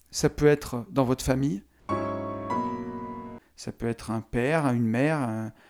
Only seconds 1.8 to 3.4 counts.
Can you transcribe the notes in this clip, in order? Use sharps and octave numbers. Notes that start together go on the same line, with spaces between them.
G#2 F#3 C#4 E4 C#6
B2 F#3 A#3 B5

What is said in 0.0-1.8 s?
Ça peut être dans votre famille,